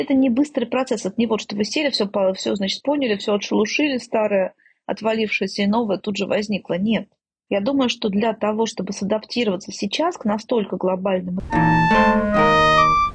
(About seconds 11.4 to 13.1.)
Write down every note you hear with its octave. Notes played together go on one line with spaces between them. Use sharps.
A#2 E3 D#4 A5
G#3 A3 C5
D#2 D#3 A#4 D#5
D6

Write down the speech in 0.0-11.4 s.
это не быстрый процесс, это не вот, что вы сели, все, все значит, поняли, все отшелушили, старое, отвалившееся и новое тут же возникло. Нет. Я думаю, что для того, чтобы садаптироваться сейчас к настолько глобальным